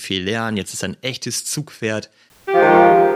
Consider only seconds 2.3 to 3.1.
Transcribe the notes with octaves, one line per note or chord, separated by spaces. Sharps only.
D#3 F3 G#3 F4 G4